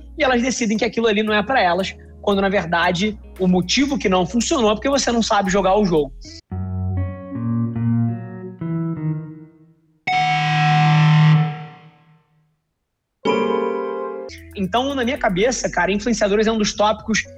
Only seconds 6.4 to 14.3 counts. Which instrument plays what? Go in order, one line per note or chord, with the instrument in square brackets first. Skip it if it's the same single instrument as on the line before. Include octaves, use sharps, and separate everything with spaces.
[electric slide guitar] F#2
C#4
A#2
A#2
F#3
E3
D#3
[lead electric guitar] D#3 F#5
[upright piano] G3 A#3 [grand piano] C#4 G#4 D7 [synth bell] A4 B5 [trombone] C5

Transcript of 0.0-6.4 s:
e elas decidem que aquilo ali não é para elas, quando na verdade o motivo que não funcionou é porque você não sabe jogar o jogo.